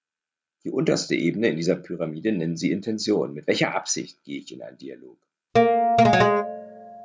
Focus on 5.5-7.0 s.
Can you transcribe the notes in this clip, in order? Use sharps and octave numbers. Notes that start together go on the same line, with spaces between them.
A#3
A#3
G#3
F#3
G#3